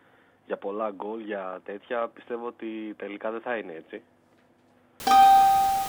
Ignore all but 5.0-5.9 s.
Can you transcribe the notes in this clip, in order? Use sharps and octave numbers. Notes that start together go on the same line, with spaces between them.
G5 D#6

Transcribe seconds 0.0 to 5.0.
για πολλά γκολ, για τέτοια, πιστεύω ότι τελικά δεν θα είναι έτσι.